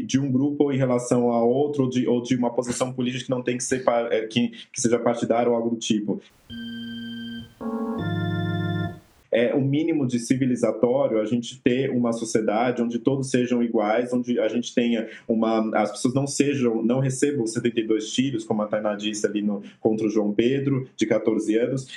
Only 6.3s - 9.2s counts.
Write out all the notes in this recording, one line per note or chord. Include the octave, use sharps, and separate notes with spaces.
A#2 G6
A3 A#3 C4 C#4
G#2 D#3 F3 F4 A6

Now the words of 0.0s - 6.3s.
de um grupo em relação a outro ou de, ou de uma posição política que não tem que ser é, que, que seja partidário ou algo do tipo.